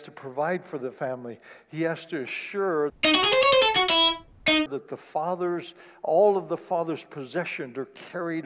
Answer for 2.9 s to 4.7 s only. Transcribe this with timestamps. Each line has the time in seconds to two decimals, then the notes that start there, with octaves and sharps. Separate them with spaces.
3.04 D#4
3.15 F#4
3.24 G#4
3.33 C5
3.43 C#5
3.53 C5
3.62 A4
3.76 F#4
3.90 E4
4.48 D#4